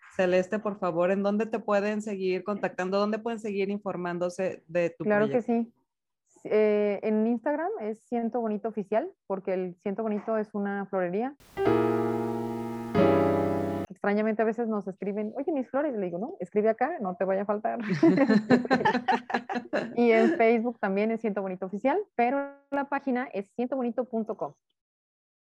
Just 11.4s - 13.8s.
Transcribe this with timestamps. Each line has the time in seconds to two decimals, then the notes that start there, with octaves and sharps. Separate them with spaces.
11.57 G4
11.65 A#2 A#3 E4 G#4
12.95 G2 E3 G3 C#4 E4 G#4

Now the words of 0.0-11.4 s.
Celeste, por favor, ¿en dónde te pueden seguir contactando? ¿Dónde pueden seguir informándose de tu Claro que sí. Eh, en Instagram es Siento Bonito Oficial, porque el Siento Bonito es una florería.